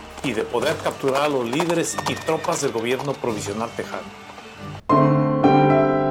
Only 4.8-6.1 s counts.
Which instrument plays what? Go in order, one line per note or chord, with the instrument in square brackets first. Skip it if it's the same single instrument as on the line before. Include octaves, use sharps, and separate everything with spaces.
[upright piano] D3 A3 C4 C6
D3 G3 C4 G5
E5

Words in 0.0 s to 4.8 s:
y de poder capturar a los líderes y tropas del gobierno provisional tejano.